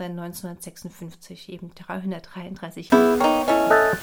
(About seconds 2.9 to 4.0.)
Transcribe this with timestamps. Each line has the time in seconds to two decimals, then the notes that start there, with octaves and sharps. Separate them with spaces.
2.92 B3 E4 G#4 G6
3.20 A#3 D#4 C#5 G5
3.48 A3 C#4 E4 D#5
3.70 A4 D#5 E5 F#6 G6 A6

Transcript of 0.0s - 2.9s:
dann 1956, eben 333